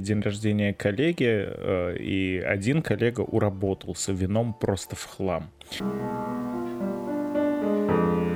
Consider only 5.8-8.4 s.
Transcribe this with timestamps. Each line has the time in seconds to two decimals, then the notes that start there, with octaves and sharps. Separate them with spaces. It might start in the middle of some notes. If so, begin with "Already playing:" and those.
Already playing: C2 G#3
5.99 B2
6.26 B3
6.53 F4
6.80 G3
7.07 D4
7.35 D4
7.62 G#3
7.89 F2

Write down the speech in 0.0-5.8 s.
день рождения коллеги, э, и один коллега уработался вином просто в хлам.